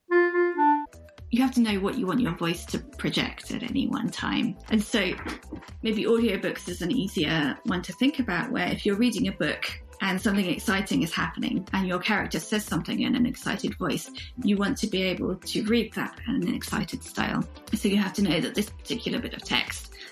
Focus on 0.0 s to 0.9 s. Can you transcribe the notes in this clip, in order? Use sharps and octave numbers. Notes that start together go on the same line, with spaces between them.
F4
F4
D4